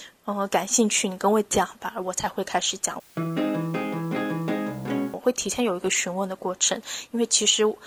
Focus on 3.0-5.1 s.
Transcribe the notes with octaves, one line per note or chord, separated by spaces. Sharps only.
E3
G#3 C4 D#4 G#4
E3
G#3 C4 D#4 G#4
E3
G#3 C4 D#4 G#4
E3
G#3 C4 D#4 G#4
C2
B2 G#3 C#4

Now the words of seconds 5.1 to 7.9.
我会提前有一个询问的过程，因为其实，